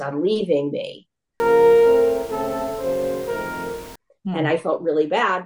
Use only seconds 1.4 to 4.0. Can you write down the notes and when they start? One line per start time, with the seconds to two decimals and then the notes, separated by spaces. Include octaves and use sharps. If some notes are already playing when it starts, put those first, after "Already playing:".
Already playing: C#3 F3 A#3 A#4
1.79 A2 A3 C4
2.29 C#3 A3 C4 A4
2.79 C#3 F#3 A#3 C5
3.28 F2 D#3 A3 C4 A#4